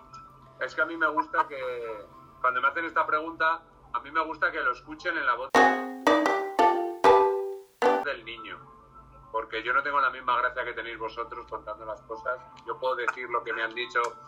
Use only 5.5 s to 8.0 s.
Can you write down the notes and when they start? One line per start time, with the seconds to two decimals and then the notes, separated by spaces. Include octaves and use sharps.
5.55 C4 F#4 G#4
6.07 D#4 E4 D5
6.26 G4
6.59 F4 G4 A4
7.04 G4 B4 A5
7.82 B3 D4 G4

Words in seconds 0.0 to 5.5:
Es que a mí me gusta que, cuando me hacen esta pregunta, a mí me gusta que lo escuchen en la voz